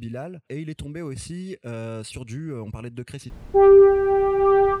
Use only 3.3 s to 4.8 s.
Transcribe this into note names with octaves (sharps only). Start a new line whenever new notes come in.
G4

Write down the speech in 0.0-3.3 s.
Bilal, et il est tombé aussi euh, sur du, euh, on parlait de De Crécy,